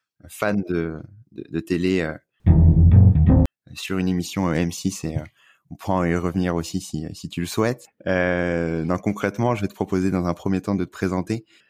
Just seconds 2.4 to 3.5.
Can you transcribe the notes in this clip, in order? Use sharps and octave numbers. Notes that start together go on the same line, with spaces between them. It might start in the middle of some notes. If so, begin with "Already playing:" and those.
F1 E2 G2 D#3
F#2 A#2
D#2
D#1 A1 D#2 C4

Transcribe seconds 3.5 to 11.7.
sur une émission M6 et on pourra y revenir aussi si, tu le souhaites. donc concrètement, je vais te proposer dans un premier temps de te présenter.